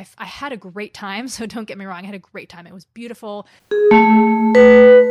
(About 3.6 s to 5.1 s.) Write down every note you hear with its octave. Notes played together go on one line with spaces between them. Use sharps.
G#4
A3
B4